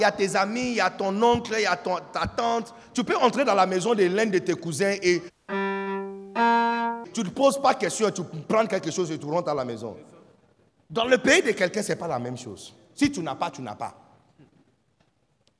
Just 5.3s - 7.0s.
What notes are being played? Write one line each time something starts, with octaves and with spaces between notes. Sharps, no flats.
G3
A#3